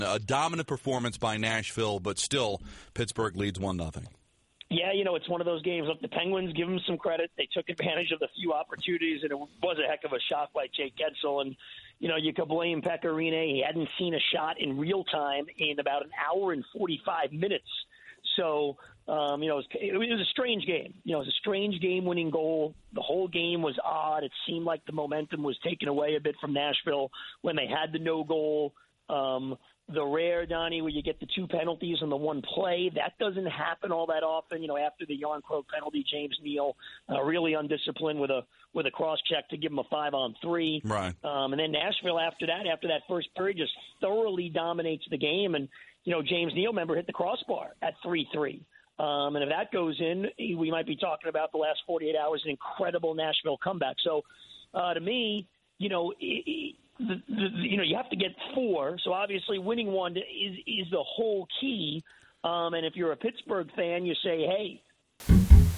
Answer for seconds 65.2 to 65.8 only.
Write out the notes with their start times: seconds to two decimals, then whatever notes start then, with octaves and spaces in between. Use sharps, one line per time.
65.29 F#2
65.50 E2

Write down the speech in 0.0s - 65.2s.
A dominant performance by Nashville, but still Pittsburgh leads one nothing. Yeah, you know, it's one of those games. Look, the Penguins give them some credit. They took advantage of the few opportunities, and it was a heck of a shot by Jake Guentzel. And you know, you could blame Pekka He hadn't seen a shot in real time in about an hour and 45 minutes. So, um, you know, it was, it was a strange game. You know, it was a strange game winning goal. The whole game was odd. It seemed like the momentum was taken away a bit from Nashville when they had the no goal. Um, the rare Donnie where you get the two penalties on the one play that doesn't happen all that often. You know, after the Järnkrok penalty, James Neal uh, really undisciplined with a with a cross check to give him a five on three. Right. Um, and then Nashville after that, after that first period, just thoroughly dominates the game. And you know, James Neal, member, hit the crossbar at three three. Um, and if that goes in, we might be talking about the last 48 hours, an incredible Nashville comeback. So, uh, to me, you know, it, the, the, you know you have to get four. So obviously, winning one is is the whole key. Um, and if you're a Pittsburgh fan, you say, "Hey,